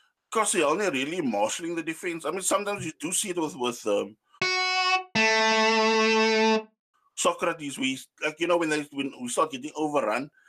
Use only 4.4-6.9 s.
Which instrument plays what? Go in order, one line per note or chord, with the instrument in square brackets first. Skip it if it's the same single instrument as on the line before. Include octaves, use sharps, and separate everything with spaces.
[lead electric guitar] F#4
A3